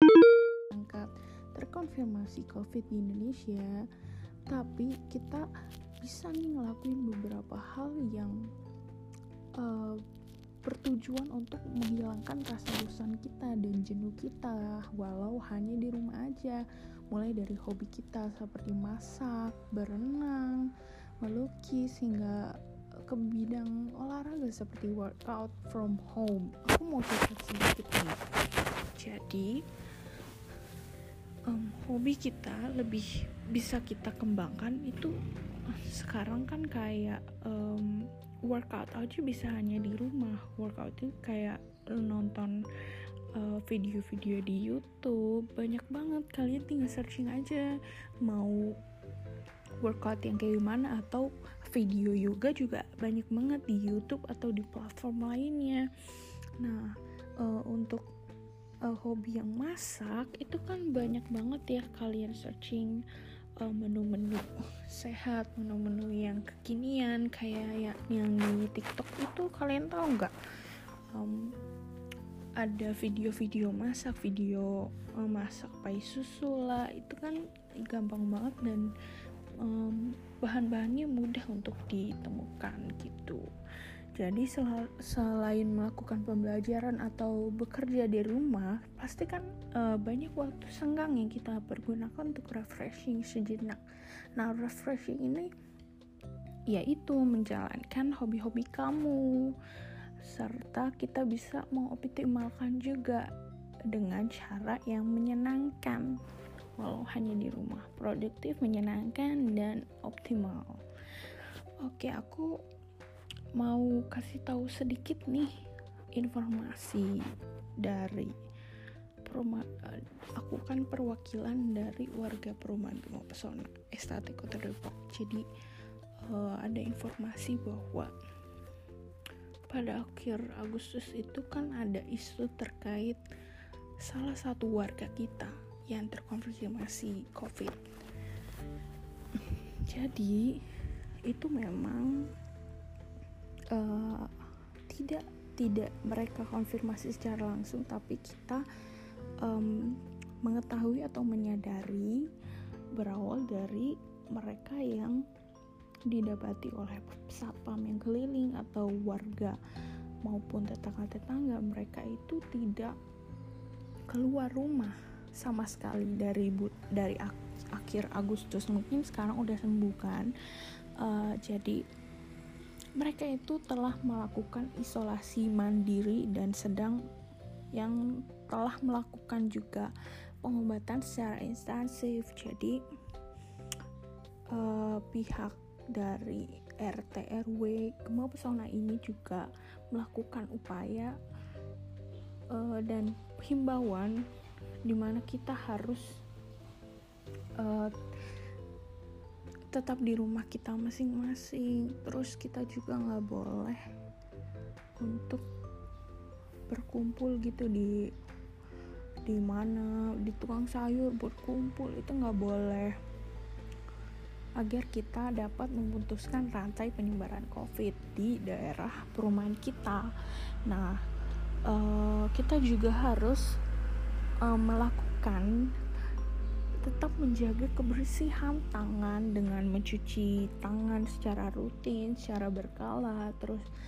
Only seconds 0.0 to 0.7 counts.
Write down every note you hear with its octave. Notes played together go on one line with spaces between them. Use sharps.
D#4
A4
E4
A#4